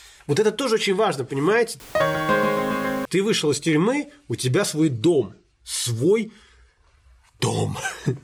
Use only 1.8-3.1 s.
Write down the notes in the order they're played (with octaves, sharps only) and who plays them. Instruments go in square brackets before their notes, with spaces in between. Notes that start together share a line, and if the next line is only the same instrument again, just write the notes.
[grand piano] D#5
D#3 C#5
D#3
G#3 C5
G#3
C4
G#3
C4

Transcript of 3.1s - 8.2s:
Ты вышел из тюрьмы, у тебя свой дом, свой дом